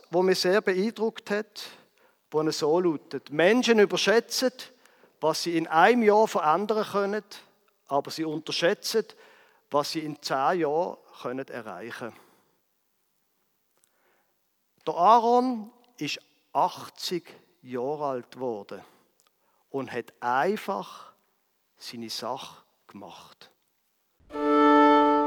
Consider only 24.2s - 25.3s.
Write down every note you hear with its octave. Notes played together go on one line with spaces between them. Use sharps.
D4 A4